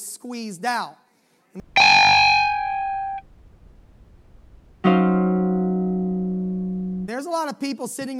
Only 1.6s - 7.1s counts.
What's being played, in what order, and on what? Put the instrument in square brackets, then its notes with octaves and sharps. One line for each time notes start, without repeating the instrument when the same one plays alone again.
[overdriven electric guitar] G5 G#5
[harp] F#3 C#4 D#4 C5 F5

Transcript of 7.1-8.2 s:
there's a lot of people sitting